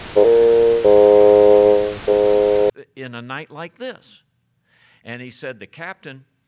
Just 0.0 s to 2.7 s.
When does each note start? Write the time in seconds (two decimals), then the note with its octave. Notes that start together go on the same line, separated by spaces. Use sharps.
0.16 G#2
0.24 A#2
0.85 G#2
2.08 G#2